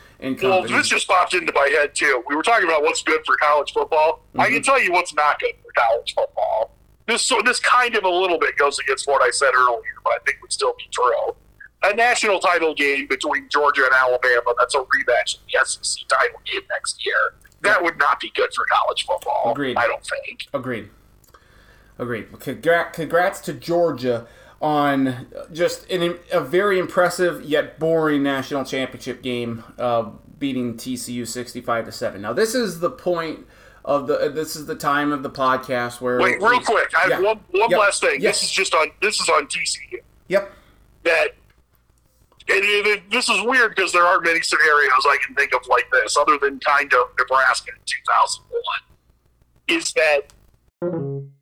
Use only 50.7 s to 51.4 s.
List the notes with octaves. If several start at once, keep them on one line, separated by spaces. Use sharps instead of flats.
F3
F#3
E3
C#3